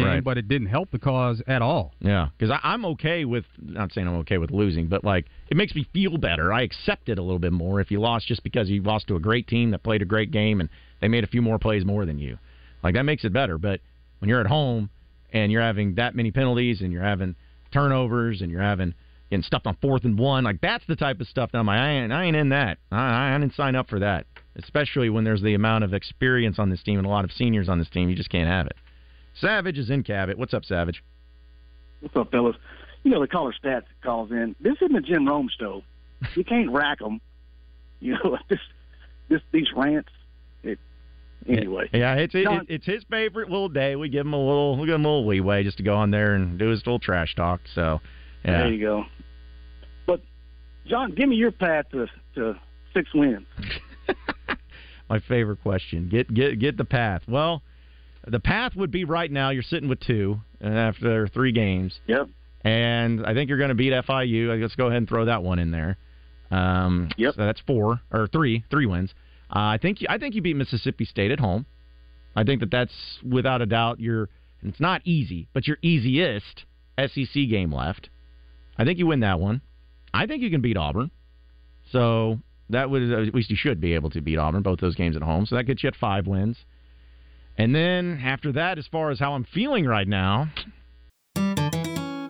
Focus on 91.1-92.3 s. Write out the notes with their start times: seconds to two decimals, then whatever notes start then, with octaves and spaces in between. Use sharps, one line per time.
91.36 G3
91.57 D3
91.73 E3
91.84 E4
91.96 C#4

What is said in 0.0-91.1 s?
Right. but it didn't help the cause at all. Yeah, because I'm okay with not saying I'm okay with losing, but like it makes me feel better. I accept it a little bit more if you lost just because you lost to a great team that played a great game and they made a few more plays more than you. Like that makes it better. But when you're at home and you're having that many penalties and you're having turnovers and you're having getting stuffed on fourth and one, like that's the type of stuff that I'm like, I ain't, I ain't in that. I, I didn't sign up for that. Especially when there's the amount of experience on this team and a lot of seniors on this team, you just can't have it. Savage is in Cabot. What's up, Savage? What's up, fellas? You know, the caller stats calls in. This isn't a Jim Rome stove. You can't rack them. You know, this, this, these rants. It, anyway. Yeah, it's it, John- it's his favorite little day. We give him a little we give him a little leeway just to go on there and do his little trash talk. So yeah, There you go. But John, give me your path to to six wins. my favorite question. Get get get the path. Well, the path would be right now. You're sitting with two after three games. Yep. And I think you're going to beat FIU. Let's go ahead and throw that one in there. Um, yep. So that's four or three, three wins. Uh, I think you, I think you beat Mississippi State at home. I think that that's without a doubt your. and It's not easy, but your easiest SEC game left. I think you win that one. I think you can beat Auburn. So that would at least you should be able to beat Auburn both those games at home. So that gets you at five wins. And then after that, as far as how I'm feeling right now,